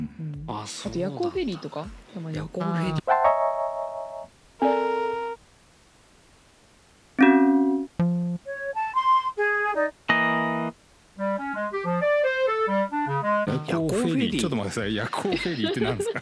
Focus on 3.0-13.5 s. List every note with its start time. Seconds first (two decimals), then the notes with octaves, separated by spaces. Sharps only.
3.07 C5 E5 F#5 G5 A5 C6
3.25 C#5 D#5 E5 G#5 A#5 C#6
4.62 C4 A4 A#4 D5
7.19 C4 C#4 F#4
7.99 F3
8.46 C#5
8.75 A5
8.94 C6
9.37 G#4
9.76 D#4 D5
10.09 E3 A#3 D#5
11.18 G3
11.38 C#4
11.54 G#3
11.73 G4
11.85 F3
12.01 D5
12.24 C5
12.47 A4
12.68 G3
12.90 D4
13.07 C#3
13.23 G#3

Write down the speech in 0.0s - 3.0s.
うん。ああそうと夜行フェリーとか？たまに。夜行フェリあー。